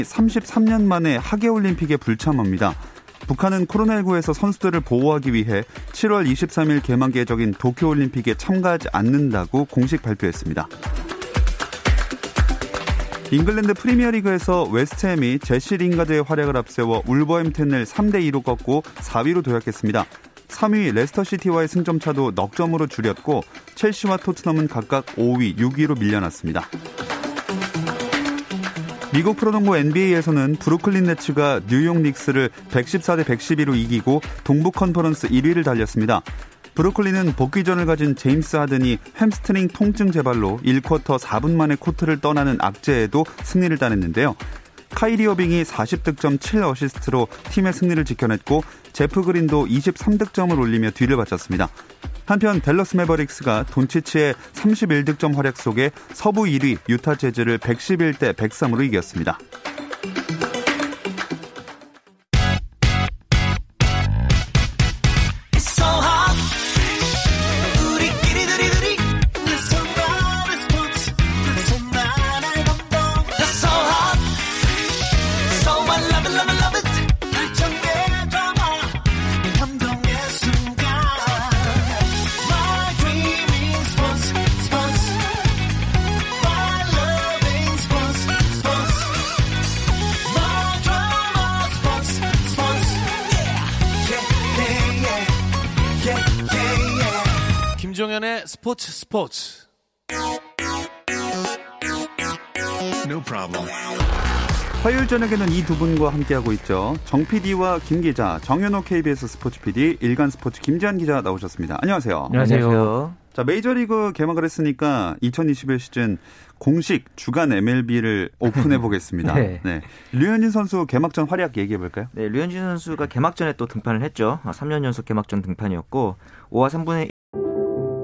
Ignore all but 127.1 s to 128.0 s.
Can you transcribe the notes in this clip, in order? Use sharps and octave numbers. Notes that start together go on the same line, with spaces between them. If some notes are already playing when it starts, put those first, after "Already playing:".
D2 G4
E4
D2 G4
E4
C3 G4